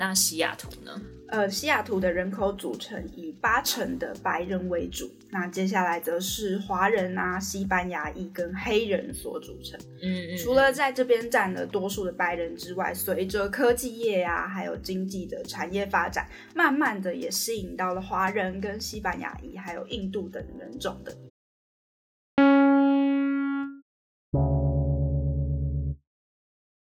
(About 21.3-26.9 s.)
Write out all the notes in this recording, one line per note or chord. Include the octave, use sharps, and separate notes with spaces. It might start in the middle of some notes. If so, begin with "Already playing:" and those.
C#4
D2 C#3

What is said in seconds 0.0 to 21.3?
那西雅图呢？呃，西雅图的人口组成以八成的白人为主，那接下来则是华人啊、西班牙裔跟黑人所组成。嗯嗯。除了在这边占了多数的白人之外，随着科技业啊，还有经济的产业发展，慢慢的也吸引到了华人跟西班牙裔还有印度等人种的